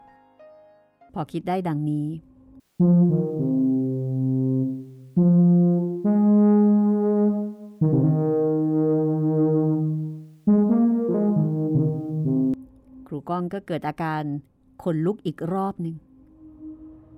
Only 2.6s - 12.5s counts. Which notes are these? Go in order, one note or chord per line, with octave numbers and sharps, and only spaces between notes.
F3
D#3
C3
F3
G#3
D#3
C3
D#3
G#3
A#3
A#3
F3
G#3
D#3
C3
D#3
C3